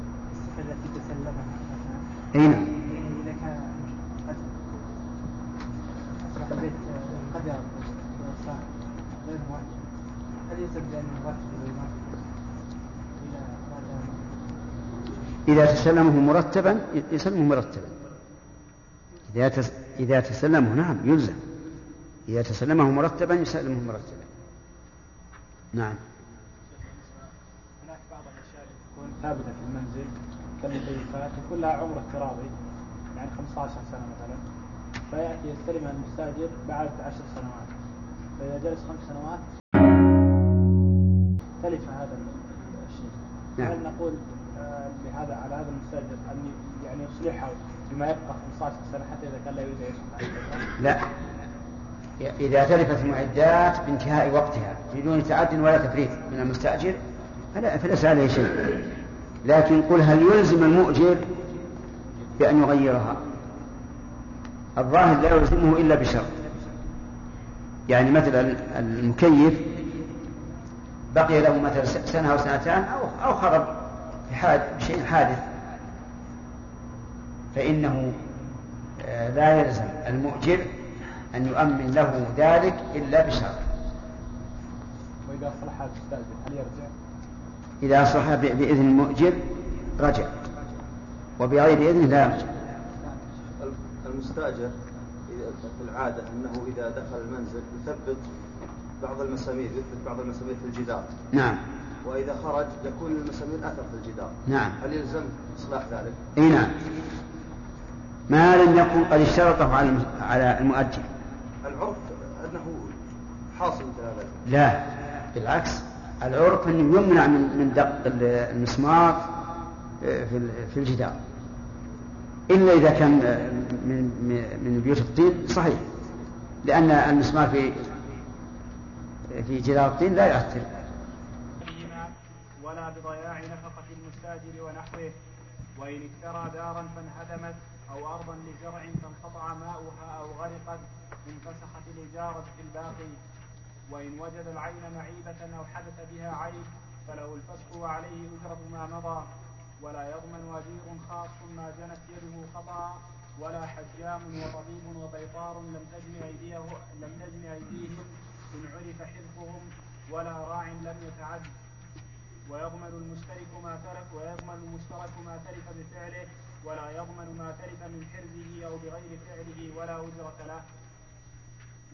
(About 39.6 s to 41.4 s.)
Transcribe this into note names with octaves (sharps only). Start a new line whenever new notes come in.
F#2 F#3 C#4 D#4